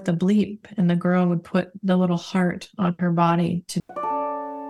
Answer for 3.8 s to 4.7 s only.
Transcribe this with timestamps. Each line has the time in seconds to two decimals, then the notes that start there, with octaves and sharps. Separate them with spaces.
3.89 F#5
3.96 D5
4.03 A4
4.10 C#4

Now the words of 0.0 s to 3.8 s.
the bleep, and the girl would put the little heart on her body to